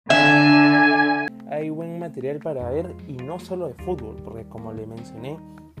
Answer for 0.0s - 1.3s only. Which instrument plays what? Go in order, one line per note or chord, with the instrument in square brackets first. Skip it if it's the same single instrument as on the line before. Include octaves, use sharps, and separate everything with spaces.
[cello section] D3 [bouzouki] E5 [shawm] G#5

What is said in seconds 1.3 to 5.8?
hay buen material para ver y no solo de fútbol, porque como le mencioné,